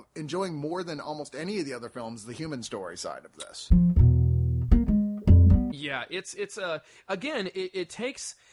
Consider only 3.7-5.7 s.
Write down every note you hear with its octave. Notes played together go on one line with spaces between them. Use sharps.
F3
E2 B2
A#3
G#3
F2 G3
G3 B3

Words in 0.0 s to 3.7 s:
enjoying more than almost any of the other films the human story side of this.